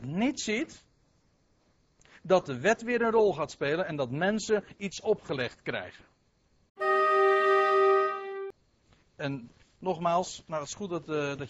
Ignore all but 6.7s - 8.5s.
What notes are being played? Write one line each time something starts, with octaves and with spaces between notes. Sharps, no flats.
G4 D#5